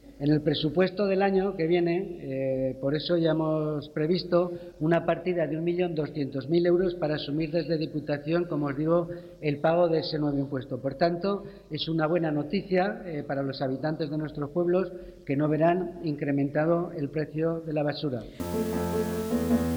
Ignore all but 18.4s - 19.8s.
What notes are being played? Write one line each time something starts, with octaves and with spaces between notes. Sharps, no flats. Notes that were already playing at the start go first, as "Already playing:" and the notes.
Already playing: F2
A3
F2
A3
A3
E2
E2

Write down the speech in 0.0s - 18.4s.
En el presupuesto del año que viene, eh, por eso ya hemos previsto una partida de 1.200.000 euros para asumir desde Diputación, como os digo, el pago de ese nuevo impuesto. Por tanto, es una buena noticia eh, para los habitantes de nuestros pueblos que no verán incrementado el precio de la basura.